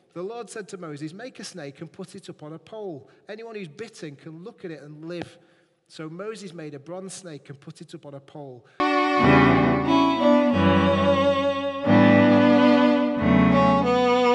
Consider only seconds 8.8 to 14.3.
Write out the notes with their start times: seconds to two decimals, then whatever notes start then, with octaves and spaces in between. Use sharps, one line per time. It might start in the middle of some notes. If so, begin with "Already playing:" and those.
Already playing: D4 F#4
9.20 E2 C#3 E3 G3
9.86 C#4 E4
10.19 B3 D4
10.52 F#2 E3 G3 C#4
11.85 A2 E3 G3 B3 D4
13.18 E2 C#3 F#3 A3
13.51 C#4
13.84 B3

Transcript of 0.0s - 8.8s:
The Lord said to Moses, Make a snake and put it up on a pole. Anyone who's bitten can look at it and live. So Moses made a bronze snake and put it up on a pole.